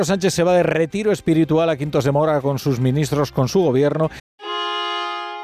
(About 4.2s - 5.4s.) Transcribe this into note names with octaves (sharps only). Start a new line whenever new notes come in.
F4 G#4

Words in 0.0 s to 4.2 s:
Sánchez se va de retiro espiritual a Quintos de Mora con sus ministros, con su gobierno,